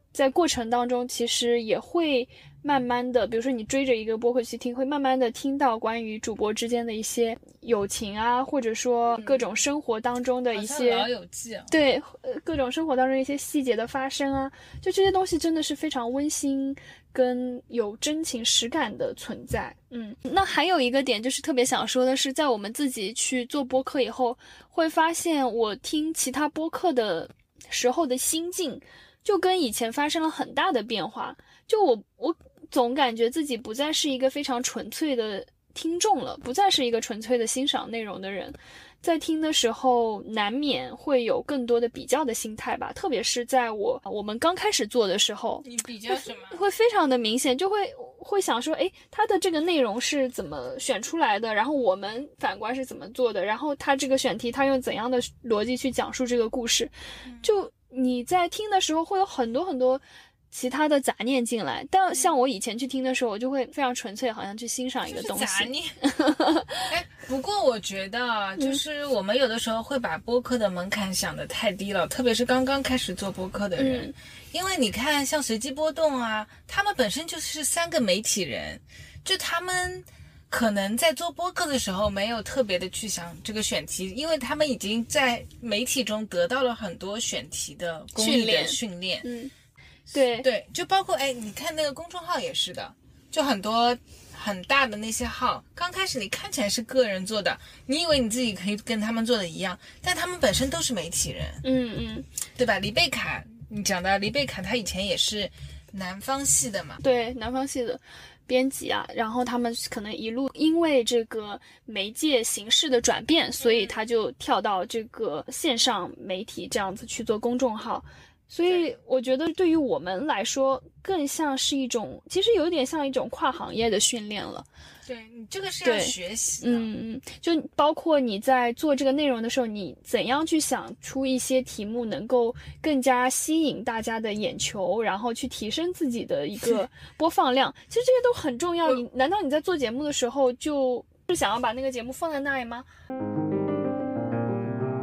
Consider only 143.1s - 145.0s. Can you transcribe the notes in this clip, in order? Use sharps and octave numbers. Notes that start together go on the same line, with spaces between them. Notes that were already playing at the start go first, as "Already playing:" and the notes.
Already playing: C4
G#2
D#3
G3
D4
C4
C4
A#2
A#2
G3
C3
C3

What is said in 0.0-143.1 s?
在过程当中，其实也会慢慢的，比如说你追着一个播客去听，会慢慢的听到关于主播之间的一些友情啊，或者说各种生活当中的一些老友记，对，呃，各种生活当中一些细节的发生啊，就这些东西真的是非常温馨跟有真情实感的存在。嗯，那还有一个点就是特别想说的是，在我们自己去做播客以后，会发现我听其他播客的时候的心境。就跟以前发生了很大的变化，就我我总感觉自己不再是一个非常纯粹的听众了，不再是一个纯粹的欣赏内容的人。在听的时候，难免会有更多的比较的心态吧。特别是在我我们刚开始做的时候，你比较什么？会非常的明显，就会会想说，诶，他的这个内容是怎么选出来的？然后我们反观是怎么做的？然后他这个选题，他用怎样的逻辑去讲述这个故事？就你在听的时候，会有很多很多。其他的杂念进来，但像我以前去听的时候，我就会非常纯粹，好像去欣赏一个东西。杂念。哎，不过我觉得，就是我们有的时候会把播客的门槛想得太低了，特别是刚刚开始做播客的人，因为你看，像随机波动啊，他们本身就是三个媒体人，就他们可能在做播客的时候没有特别的去想这个选题，因为他们已经在媒体中得到了很多选题的训练训练。嗯。对对，就包括哎，你看那个公众号也是的，就很多很大的那些号，刚开始你看起来是个人做的，你以为你自己可以跟他们做的一样，但他们本身都是媒体人，嗯嗯，对吧？黎贝卡，你讲的黎贝卡，他以前也是南方系的嘛，对，南方系的编辑啊，然后他们可能一路因为这个媒介形式的转变，所以他就跳到这个线上媒体这样子去做公众号。所以我觉得，对于我们来说，更像是一种，其实有点像一种跨行业的训练了。对你这个是要学习，嗯嗯，就包括你在做这个内容的时候，你怎样去想出一些题目，能够更加吸引大家的眼球，然后去提升自己的一个播放量。其实这些都很重要。你难道你在做节目的时候，就是想要把那个节目放在那里吗？